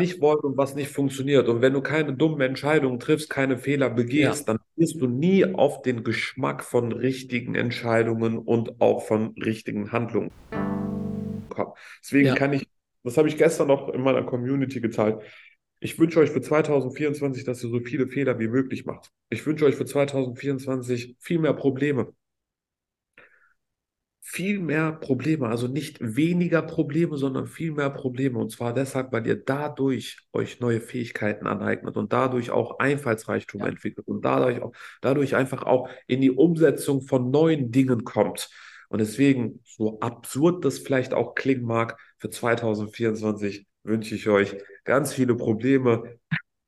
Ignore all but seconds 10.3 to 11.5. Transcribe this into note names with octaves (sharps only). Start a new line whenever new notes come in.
G2 D3 A3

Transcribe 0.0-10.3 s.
nicht wollen und was nicht funktioniert. Und wenn du keine dummen Entscheidungen triffst, keine Fehler begehst, ja. dann wirst du nie auf den Geschmack von richtigen Entscheidungen und auch von richtigen Handlungen